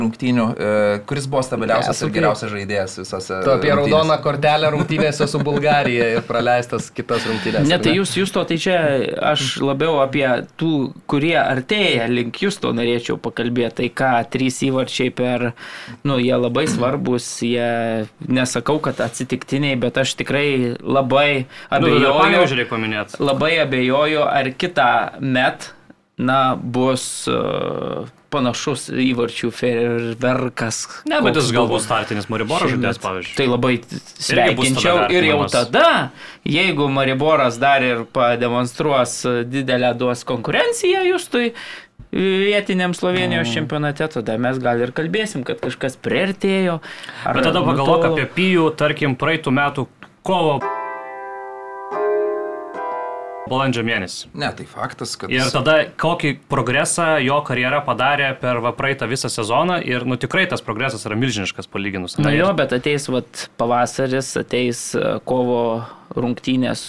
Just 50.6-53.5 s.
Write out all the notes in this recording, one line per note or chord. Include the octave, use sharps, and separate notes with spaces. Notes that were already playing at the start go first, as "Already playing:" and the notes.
E4 G4 C5 A5
D#4 F4 G4 G#4
B4 E5 F5 G5
A5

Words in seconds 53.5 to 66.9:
balandžio mėnesį. Ne, tai faktas, kad... Ir tada kokį progresą jo karjera padarė per va, praeitą visą sezoną ir, nu, tikrai tas progresas yra milžiniškas palyginus. Na Ir- jo, bet ateis vat, pavasaris, ateis e, kovo rungtynės